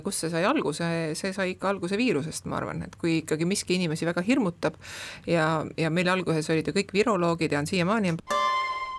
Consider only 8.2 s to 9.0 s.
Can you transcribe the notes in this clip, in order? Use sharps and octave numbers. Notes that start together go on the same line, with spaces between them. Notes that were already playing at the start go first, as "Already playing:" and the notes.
D5 C6